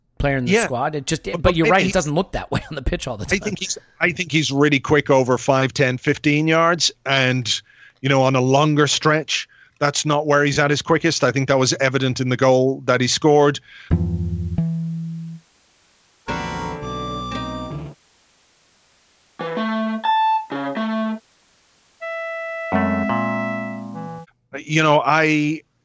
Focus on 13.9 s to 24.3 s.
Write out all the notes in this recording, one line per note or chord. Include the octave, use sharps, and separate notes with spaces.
E2 G2 E3 F3
E3
A#1 E2 D3 C4 F#4 A#4 B4
B1 D6
C4 D#4
C#2 D3 E3
E3
A3
A5
C#3
A3
E5
F#2 G#3 A3 C4 F#5
A#2
E3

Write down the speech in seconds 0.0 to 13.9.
player in the Yeah. squad. It just but, But you're right, it he- doesn't look that way on the pitch all the time. I think he's I think he's really quick over 5, 10, 15 yards and you know on a longer stretch that's not where he's at his quickest. I think that was evident in the goal that he scored.